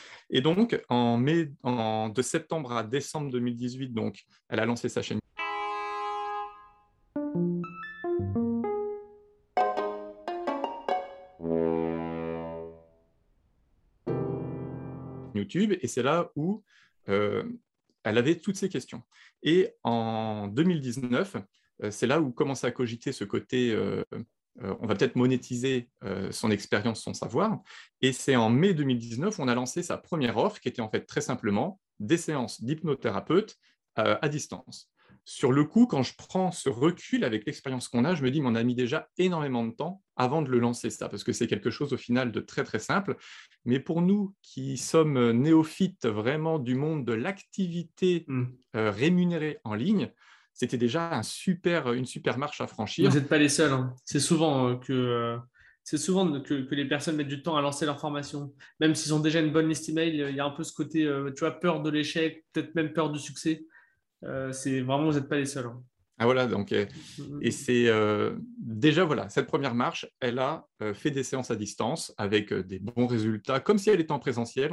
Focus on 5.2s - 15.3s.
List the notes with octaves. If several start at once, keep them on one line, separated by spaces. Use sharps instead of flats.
E4 G#4 C6
D4
F3
E6
A6
F4
G2
A#3
G#4
G#3 C5 F#5
G#3 D#4
F4
C#4 D4 E4
A#5
C#5 F#5
E2
F1 B2 D#3 E3 G4 A4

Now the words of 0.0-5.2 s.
Et donc, en mai, de septembre à décembre 2018, donc, elle a lancé sa chaîne